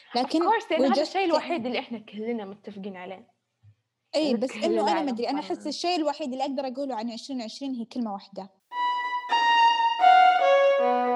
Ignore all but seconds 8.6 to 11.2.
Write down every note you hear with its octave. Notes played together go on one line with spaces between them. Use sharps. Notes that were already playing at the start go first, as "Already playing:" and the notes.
B5
A#5
F5 F#5
C#5
B3